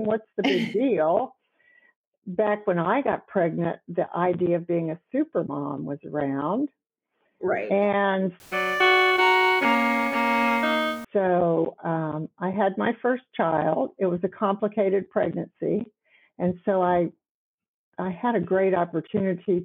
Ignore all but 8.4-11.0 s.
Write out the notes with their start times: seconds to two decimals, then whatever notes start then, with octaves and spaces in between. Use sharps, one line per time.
8.52 F#3 D5
8.81 F#4
9.18 F#4 A#5
9.61 A#3 C#4
10.13 A#3
10.63 D#4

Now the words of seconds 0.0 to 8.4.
What's the big deal? Back when I got pregnant, the idea of being a super mom was around. Right. And